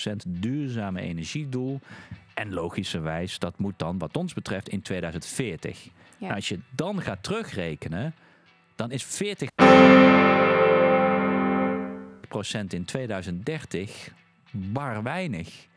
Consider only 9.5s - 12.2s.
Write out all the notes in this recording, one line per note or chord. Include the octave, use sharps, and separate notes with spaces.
G#1 F2 G3 C4 A4